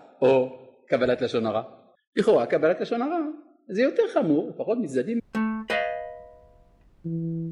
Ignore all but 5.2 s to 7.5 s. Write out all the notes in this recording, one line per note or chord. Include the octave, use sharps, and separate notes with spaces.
A3
B4 D#5 F5
E3